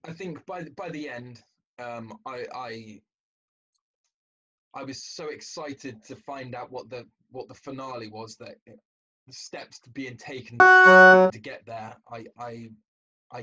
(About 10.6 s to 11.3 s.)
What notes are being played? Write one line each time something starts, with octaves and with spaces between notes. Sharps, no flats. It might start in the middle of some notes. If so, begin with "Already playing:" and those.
Already playing: F#4 F#5
F#3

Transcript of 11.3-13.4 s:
to get there. I I I